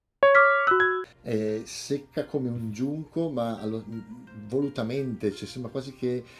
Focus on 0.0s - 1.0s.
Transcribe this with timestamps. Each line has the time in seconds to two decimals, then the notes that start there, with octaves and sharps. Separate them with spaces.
0.23 C#5
0.35 D6 F6 B6
0.67 F#4 E6 F#6
0.80 G#6